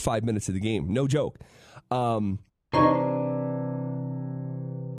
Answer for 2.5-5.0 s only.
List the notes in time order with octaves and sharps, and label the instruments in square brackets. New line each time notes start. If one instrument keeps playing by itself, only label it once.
[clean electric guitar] C3 E3 [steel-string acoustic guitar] D4 [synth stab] D#4 C#5 C7 [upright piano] C5 A#5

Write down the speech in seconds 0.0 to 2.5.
five minutes of the game. No joke. Um,